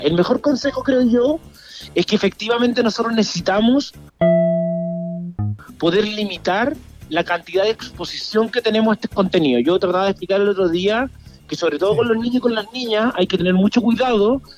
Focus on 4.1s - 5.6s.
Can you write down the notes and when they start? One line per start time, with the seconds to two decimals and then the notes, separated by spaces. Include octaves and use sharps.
4.21 F3 E5
5.39 G#2